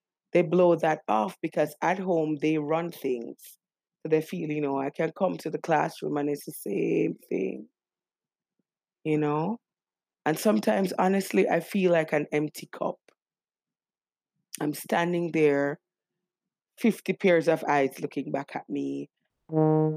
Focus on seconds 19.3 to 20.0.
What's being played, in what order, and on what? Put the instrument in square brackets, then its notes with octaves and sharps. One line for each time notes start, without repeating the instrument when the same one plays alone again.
[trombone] D#3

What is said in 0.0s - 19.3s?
they blow that off because at home they run things. So they feel, you know, I can come to the classroom and it's the same thing. You know? And sometimes, honestly, I feel like an empty cup. I'm standing there 50 pairs of eyes looking back at me.